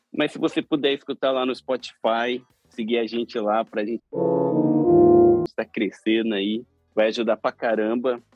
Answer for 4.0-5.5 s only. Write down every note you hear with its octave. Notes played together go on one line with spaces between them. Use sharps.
C#3 F3 C#4 E4 A4 B4
D3 A#3 D#4
D#2 G#2 E3 F4